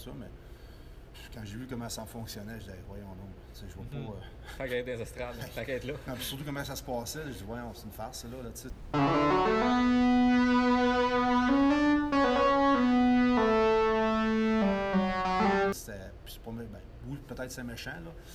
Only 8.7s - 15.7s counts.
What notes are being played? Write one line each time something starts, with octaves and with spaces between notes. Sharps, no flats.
D3
C#3
E3
D3
F#3
A3
B3
C#4
D4
C#4
B3
C#4
B3
A3
G3
F#3
F#3
A3
G3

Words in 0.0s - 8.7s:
ça, mais quand j'ai vu comment ça fonctionnait, je disais, voyons donc, je vois pas. Mhm. Tant qu'à être des estrades, tant qu'à être là. surtout comment ça se passait, je dis, voyons, c'est une farce, là, là tu sais,